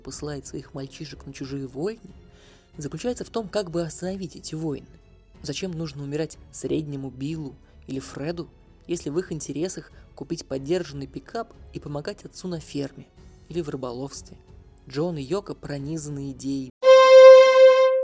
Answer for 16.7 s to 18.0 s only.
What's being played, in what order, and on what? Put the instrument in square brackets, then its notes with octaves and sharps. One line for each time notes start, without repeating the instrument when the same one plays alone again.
[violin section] C5